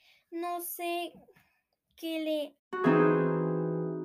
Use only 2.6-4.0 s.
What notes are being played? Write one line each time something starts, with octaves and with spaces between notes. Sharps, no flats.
F#4
E3 C4 D#4 G#4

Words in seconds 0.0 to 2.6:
No sé qué le